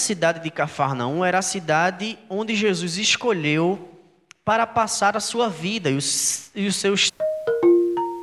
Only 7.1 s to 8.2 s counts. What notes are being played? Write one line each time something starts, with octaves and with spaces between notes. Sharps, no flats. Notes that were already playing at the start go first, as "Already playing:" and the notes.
D#5
A#4
F4
A#5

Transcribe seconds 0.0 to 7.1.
cidade de Cafarnaum era a cidade onde Jesus escolheu para passar a sua vida e os, e os seus